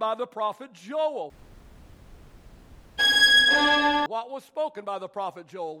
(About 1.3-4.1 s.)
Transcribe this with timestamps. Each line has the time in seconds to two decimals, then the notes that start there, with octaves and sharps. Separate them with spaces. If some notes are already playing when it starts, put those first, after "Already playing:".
2.99 G#6
3.53 D4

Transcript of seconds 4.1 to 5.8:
What was spoken by the prophet Joel?